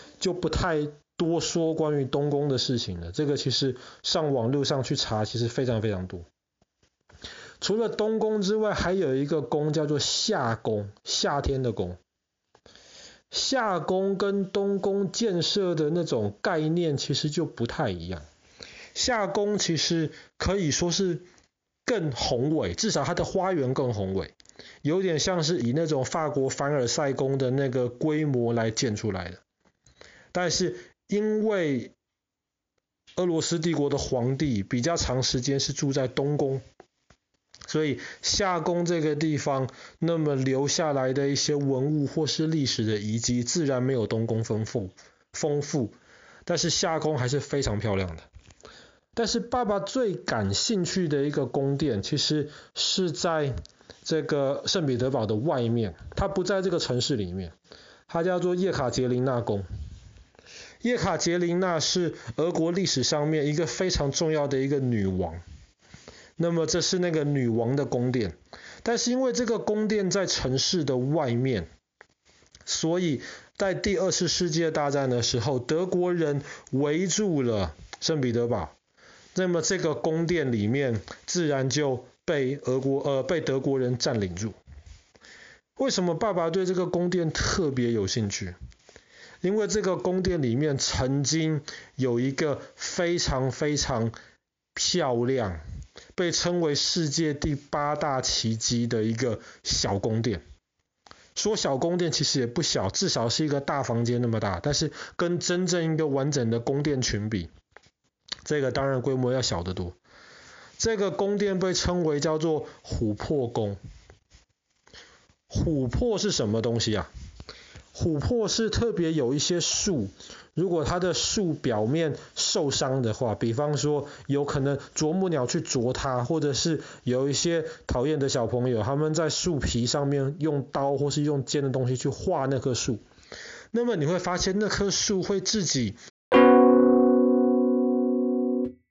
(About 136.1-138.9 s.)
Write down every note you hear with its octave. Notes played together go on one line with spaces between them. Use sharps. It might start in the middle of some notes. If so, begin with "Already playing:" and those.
B3 C#4 F#4 B4 C5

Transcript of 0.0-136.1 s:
就不太多说关于东宫的事情了，这个其实上网路上去查，其实非常非常多。除了东宫之外，还有一个宫叫做夏宫，夏天的宫。夏宫跟东宫建设的那种概念其实就不太一样。夏宫其实可以说是更宏伟，至少它的花园更宏伟，有点像是以那种法国凡尔赛宫的那个规模来建出来的。但是因为俄罗斯帝国的皇帝比较长时间是住在东宫，所以夏宫这个地方那么留下来的一些文物或是历史的遗迹，自然没有东宫丰富丰富，但是夏宫还是非常漂亮的。但是爸爸最感兴趣的一个宫殿，其实是在这个圣彼得堡的外面，它不在这个城市里面，它叫做叶卡捷琳娜宫。叶卡捷琳娜是俄国历史上面一个非常重要的一个女王，那么这是那个女王的宫殿，但是因为这个宫殿在城市的外面，所以在第二次世界大战的时候，德国人围住了圣彼得堡。那么这个宫殿里面自然就被俄国呃被德国人占领住。为什么爸爸对这个宫殿特别有兴趣？因为这个宫殿里面曾经有一个非常非常漂亮，被称为世界第八大奇迹的一个小宫殿。说小宫殿其实也不小，至少是一个大房间那么大，但是跟真正一个完整的宫殿群比。这个当然规模要小得多。这个宫殿被称为叫做琥珀宫。琥珀是什么东西啊？琥珀是特别有一些树，如果它的树表面受伤的话，比方说有可能啄木鸟去啄它，或者是有一些讨厌的小朋友，他们在树皮上面用刀或是用尖的东西去划那棵树，那么你会发现那棵树会自己